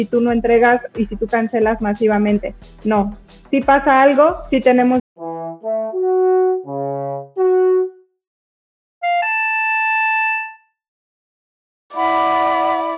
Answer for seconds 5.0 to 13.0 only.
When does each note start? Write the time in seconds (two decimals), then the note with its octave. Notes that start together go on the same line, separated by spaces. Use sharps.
5.19 E3
5.63 A3
5.94 F#4
6.66 C#3
7.38 F#4
9.03 F5
9.22 A5
11.96 E4 D5 F#5 B5